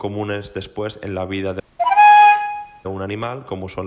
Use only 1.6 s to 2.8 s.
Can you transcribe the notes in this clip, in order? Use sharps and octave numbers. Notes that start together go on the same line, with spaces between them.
F5
B5
G5
G#5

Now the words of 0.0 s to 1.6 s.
comunes después en la vida de